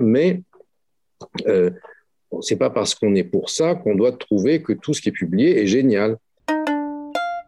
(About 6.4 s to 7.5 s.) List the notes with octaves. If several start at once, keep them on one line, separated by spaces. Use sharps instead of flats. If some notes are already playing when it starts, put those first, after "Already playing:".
D#4
D4
F5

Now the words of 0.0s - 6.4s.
Mais euh, c'est pas parce qu'on est pour ça qu'on doit trouver que tout ce qui est publié est génial.